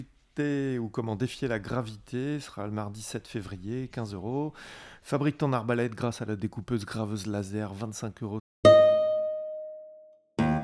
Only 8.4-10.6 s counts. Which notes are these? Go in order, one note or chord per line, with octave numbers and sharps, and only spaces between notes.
D#5
D#2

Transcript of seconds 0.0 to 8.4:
Ou comment défier la gravité. Sera le mardi 7 février, 15 euros. Fabrique ton arbalète grâce à la découpeuse graveuse laser, 25 euros.